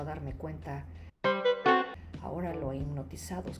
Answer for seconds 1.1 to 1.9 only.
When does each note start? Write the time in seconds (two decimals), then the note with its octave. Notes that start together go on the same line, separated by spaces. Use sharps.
1.24 G3 C5
1.45 B4
1.65 C4 F#4 A4